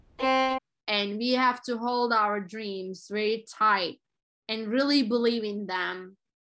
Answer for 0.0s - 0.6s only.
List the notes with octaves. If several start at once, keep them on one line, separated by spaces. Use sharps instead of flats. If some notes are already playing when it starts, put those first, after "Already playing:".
C4